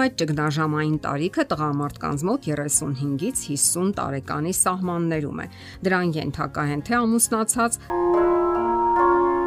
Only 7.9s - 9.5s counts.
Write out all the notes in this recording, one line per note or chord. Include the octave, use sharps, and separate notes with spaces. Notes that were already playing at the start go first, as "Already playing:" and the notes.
Already playing: F3 G#5 A#5
G#3 E4
A#3
C#4 F4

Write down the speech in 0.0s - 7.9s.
այդ ճգնաժամային տարիքը տղամարդկանց մոտ 35-ից 50 տարեկանի սահմաններում է։ Դրան ենթակա են թե ամուսնացած,